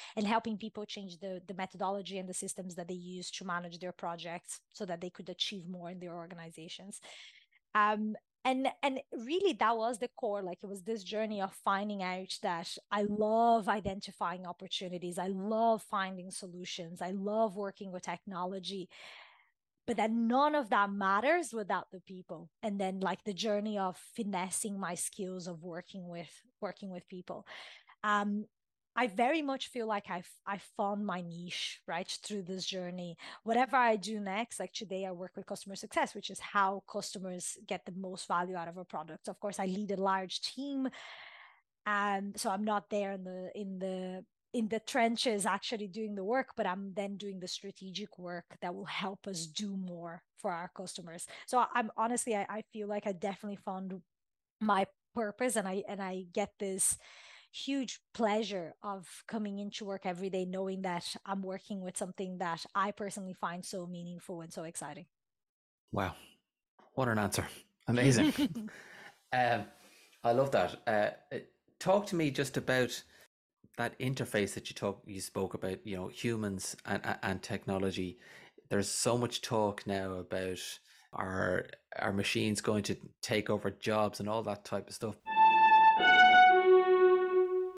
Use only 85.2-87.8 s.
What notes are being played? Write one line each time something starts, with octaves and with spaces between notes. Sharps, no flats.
A5
F#5
F#4